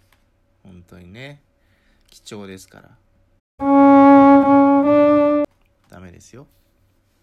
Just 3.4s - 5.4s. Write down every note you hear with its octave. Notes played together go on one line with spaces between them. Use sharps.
C#4
C#4
D4